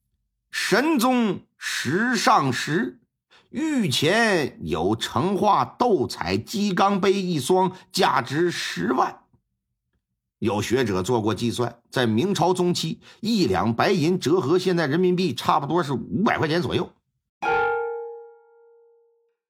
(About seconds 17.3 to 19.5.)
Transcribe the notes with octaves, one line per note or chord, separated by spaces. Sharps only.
A4 A#4 G5 G#5